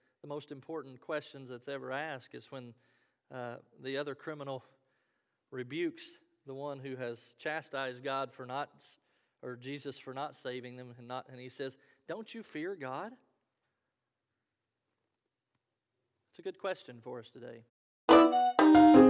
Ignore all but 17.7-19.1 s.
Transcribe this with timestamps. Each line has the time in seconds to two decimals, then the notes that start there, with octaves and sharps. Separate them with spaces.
18.09 B3 E4 B4 D5
18.31 F#5
18.59 G3 D#4
18.75 F5
18.94 C4 G#4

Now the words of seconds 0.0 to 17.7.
the most important questions that's ever asked is when uh, the other criminal rebukes the one who has chastised God for not, or Jesus for not saving them, and, not, and he says, Don't you fear God? It's a good question for us today.